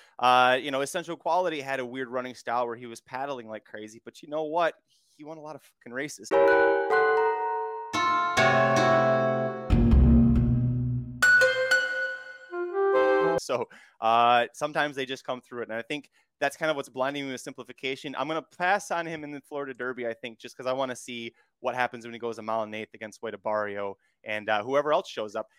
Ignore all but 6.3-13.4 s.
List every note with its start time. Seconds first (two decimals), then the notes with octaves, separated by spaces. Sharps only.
6.31 E4 G4 A#4 C#5 G#5 B5
6.48 G5 F#6
6.90 A4 F#5 C6 F#6
7.17 A#5
7.93 F4 A4
8.37 C3 A3 F#4 C#5
8.76 E4 F#4
9.70 F#2 A#2
9.91 C2 A#3
10.35 B2
11.23 F#6
11.41 C5
11.71 F#6
12.52 F4
12.71 G4
12.94 D#4 A4 C5
13.23 E3